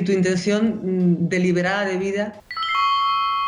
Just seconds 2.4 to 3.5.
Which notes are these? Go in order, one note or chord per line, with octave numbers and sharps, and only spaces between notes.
B6
E6
G7
C7
C#6